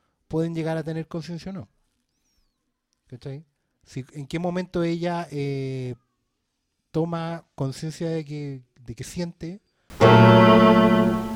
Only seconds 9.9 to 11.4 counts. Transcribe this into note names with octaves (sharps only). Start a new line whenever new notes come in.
A#2 F#3 A3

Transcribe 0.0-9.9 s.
pueden llegar a tener conciencia o no. ¿Cachai? Si, ¿En qué momento ella eh, toma conciencia de que, de que siente